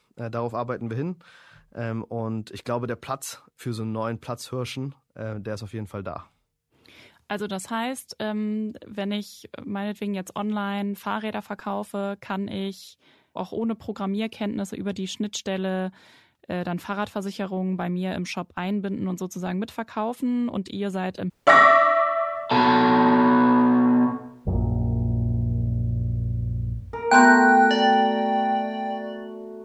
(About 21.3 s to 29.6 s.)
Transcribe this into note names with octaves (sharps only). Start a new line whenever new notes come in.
D5 E5 C#6 D6 A#6
B2 A4
A#1 F#2 A#2
A#4
A3 B3 F#4 G5 C6 F#6 G6
D5